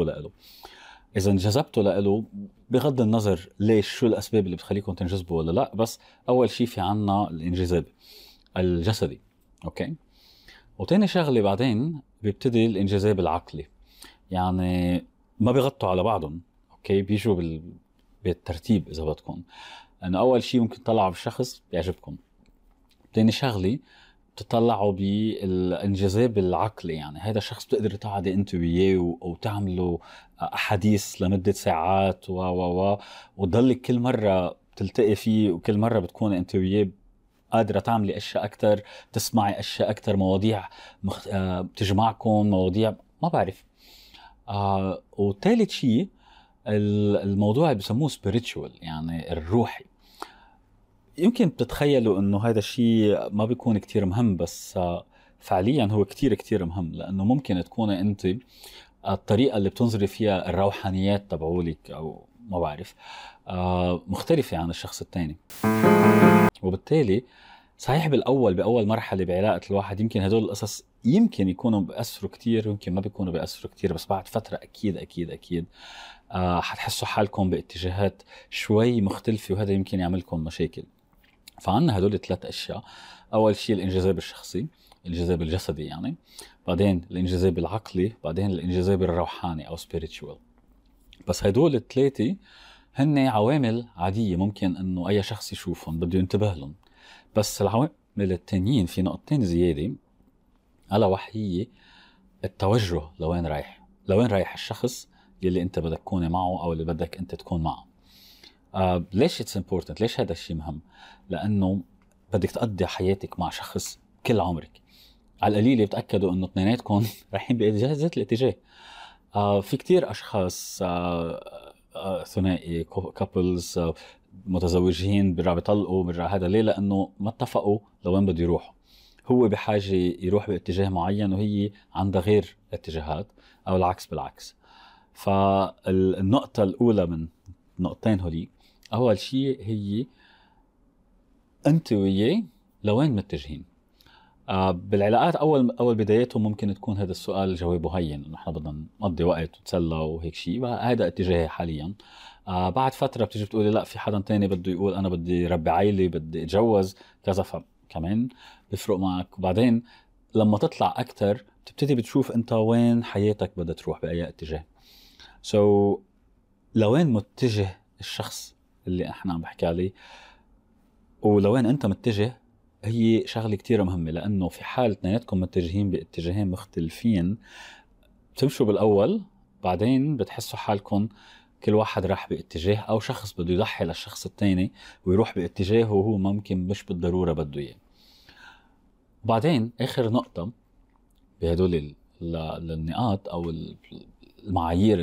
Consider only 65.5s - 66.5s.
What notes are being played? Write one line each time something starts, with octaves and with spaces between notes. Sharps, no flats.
A2
F3 G#3
A2
F3 G#3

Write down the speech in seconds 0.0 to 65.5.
له إذا انجذبتوا له بغض النظر ليش شو الأسباب اللي بتخليكم تنجذبوا ولا لا بس أول شيء في عنا الانجذاب الجسدي. Okay؟ وتاني شغلة بعدين بيبتدي الانجذاب العقلي. يعني ما بيغطوا على بعضهم. okay بيجوا بال... بالترتيب إذا بدكم. انه أول شيء ممكن تطلعوا بالشخص بيعجبكم ثاني شغلة بتطلعوا بالانجذاب العقلي يعني هذا الشخص بتقدر تقعدي أنت وياه وتعملوا أحاديث لمدة ساعات و و و وتضلك كل مرة بتلتقي فيه وكل مرة بتكوني أنت وياه قادرة تعملي أشياء أكثر تسمعي أشياء أكثر مواضيع مخ... آه بتجمعكم مواضيع ما بعرف. آه وثالث شيء الموضوع بسموه سبيريتشوال يعني الروحي. يمكن بتتخيلوا إنه هذا الشيء ما بيكون كتير مهم بس فعليا هو كتير كتير مهم لأنه ممكن تكون أنت الطريقة اللي بتنظري فيها الروحانيات تبعولك أو ما بعرف آه، مختلفة عن الشخص الثاني